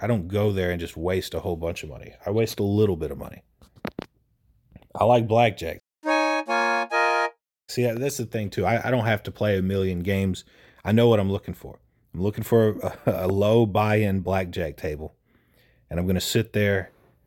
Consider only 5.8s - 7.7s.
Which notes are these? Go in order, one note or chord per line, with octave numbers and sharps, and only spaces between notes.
D#4 C#5 G#5
A#3 F4 C#5 G#5
F4 A#4 D#5 G#5